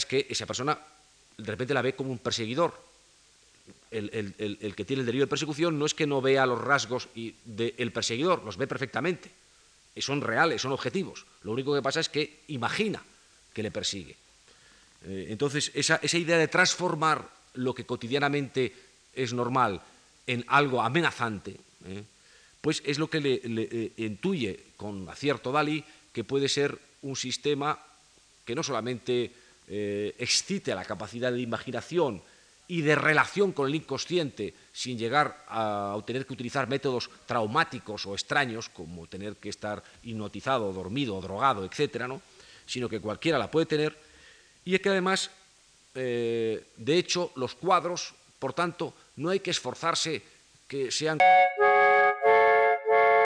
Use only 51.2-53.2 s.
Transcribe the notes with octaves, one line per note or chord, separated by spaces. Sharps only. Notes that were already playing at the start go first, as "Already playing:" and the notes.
Already playing: C#5 F#5
G#4 C#5 F#5
A4 C#5 F5
A4 C#5 F5